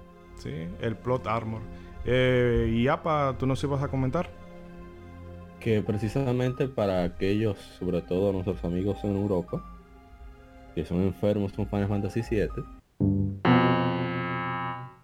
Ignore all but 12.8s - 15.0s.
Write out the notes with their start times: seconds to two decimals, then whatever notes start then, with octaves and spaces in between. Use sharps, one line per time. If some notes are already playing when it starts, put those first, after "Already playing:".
13.00 D2 G2
13.45 F2 B2 F#4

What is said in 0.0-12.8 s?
Sí, el plot armor. Eh, y Apa, ¿tú nos ibas a comentar? que precisamente para aquellos, sobre todo nuestros amigos en Europa, que son enfermos con Final Fantasy VII,